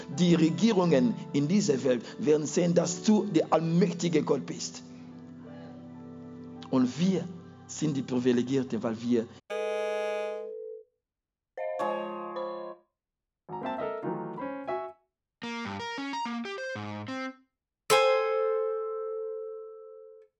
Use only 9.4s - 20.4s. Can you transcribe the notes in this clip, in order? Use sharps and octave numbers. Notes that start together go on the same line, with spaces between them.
G#3 A4 B4
C5 D#5 F5
F3 G#3 C#5
C5 B5 D6
G#1 A#5
A#3 C4 E5 A5
A4 A#4 D#5 E5
D#3 E3 F#3 A3 D#4 F4
C#4 C5 B5
F#4 E5 G#5
A#3
G2
A#4
C#4
A#5
A#3
G4
C5
G#2
C4
A4 C5 G#5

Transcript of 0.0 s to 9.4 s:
Die Regierungen in dieser Welt werden sehen, dass du der allmächtige Gott bist. Und wir sind die Privilegierten, weil wir